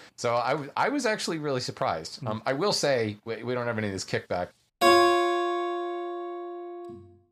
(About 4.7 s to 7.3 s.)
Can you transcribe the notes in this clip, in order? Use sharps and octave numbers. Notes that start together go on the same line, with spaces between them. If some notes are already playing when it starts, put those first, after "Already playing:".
F4 C#5